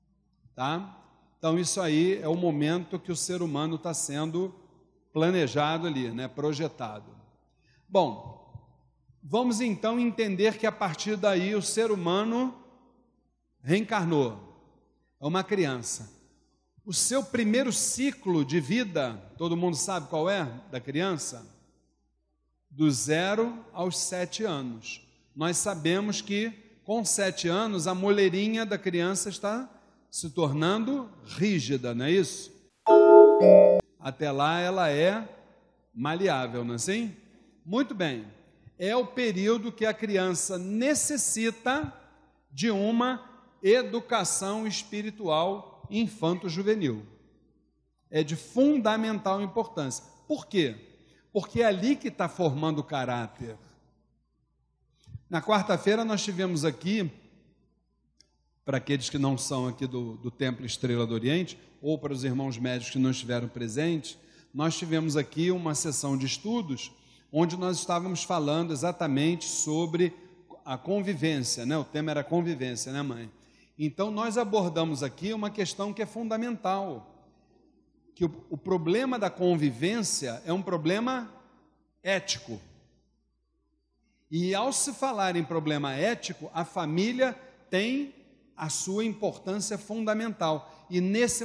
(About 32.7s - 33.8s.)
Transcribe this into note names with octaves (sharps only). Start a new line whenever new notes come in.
D#4 F4 G#4 A4 E5 A5
F#3 C5 D5 D#5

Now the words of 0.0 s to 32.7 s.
Tá? Então, isso aí é o momento que o ser humano está sendo planejado ali, né? projetado. Bom, vamos então entender que a partir daí o ser humano reencarnou, é uma criança. O seu primeiro ciclo de vida, todo mundo sabe qual é da criança? Do zero aos sete anos. Nós sabemos que com sete anos a moleirinha da criança está se tornando rígida, não é isso?